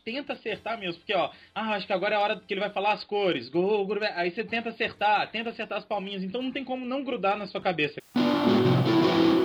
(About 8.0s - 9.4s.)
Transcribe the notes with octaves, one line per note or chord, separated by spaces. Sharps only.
B3 D4 F4
A2 G#3 A3 F#4
C3 F3 G3 C4
A3 E4 A4
F3 C4 E4 F#4 A#4 B4